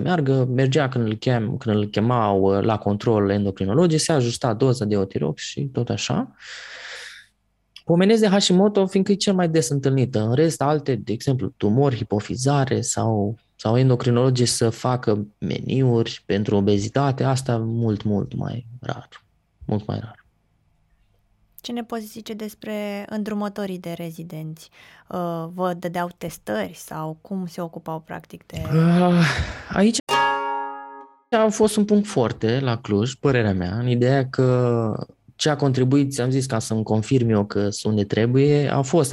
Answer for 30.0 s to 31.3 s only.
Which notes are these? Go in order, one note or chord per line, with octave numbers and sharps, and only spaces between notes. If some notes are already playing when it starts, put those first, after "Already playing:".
C#4 G#4 A#5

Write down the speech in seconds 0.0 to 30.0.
meargă, mergea când îl, chem, când îl chemau uh, la control endocrinologic, se ajusta doza de otirox și tot așa. Pomenesc de Hashimoto fiindcă e cel mai des întâlnită. În rest, alte, de exemplu, tumori, hipofizare sau, sau endocrinologii să facă meniuri pentru obezitate, asta mult, mult mai rar. Mult mai rar. Ce ne poți zice despre îndrumătorii de rezidenți? Uh, vă dădeau testări sau cum se ocupau practic de... Uh, aici